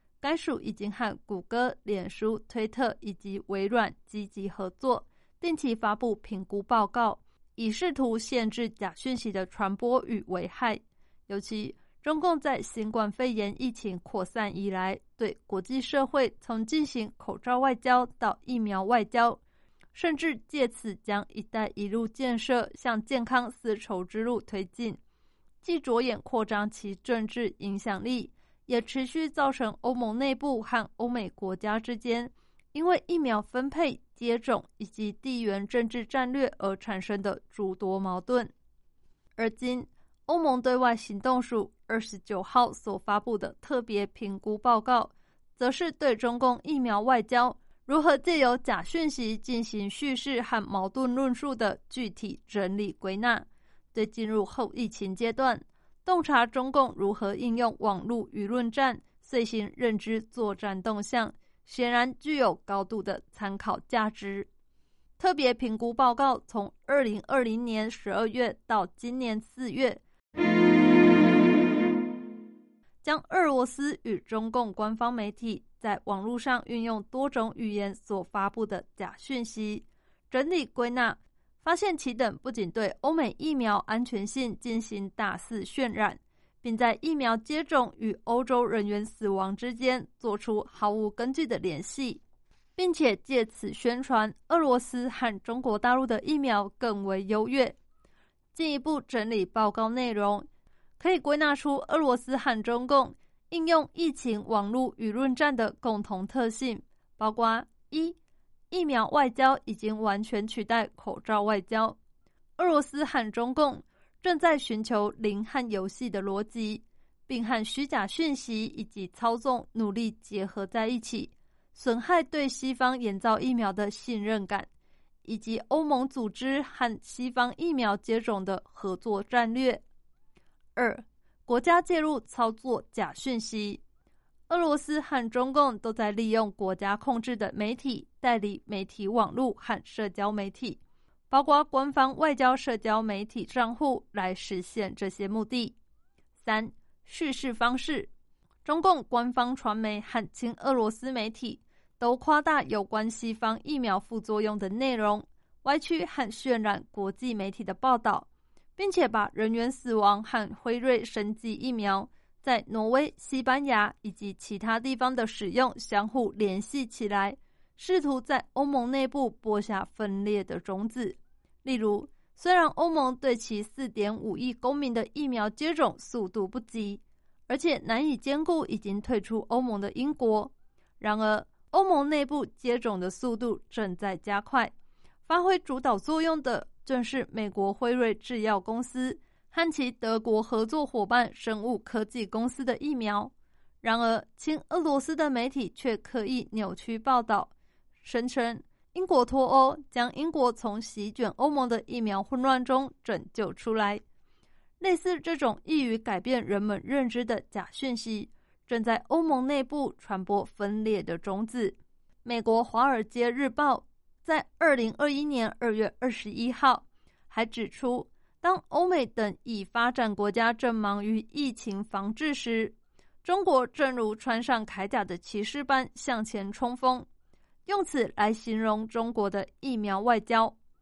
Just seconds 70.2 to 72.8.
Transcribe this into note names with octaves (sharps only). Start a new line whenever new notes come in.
F3 A3 B3 D#4 F4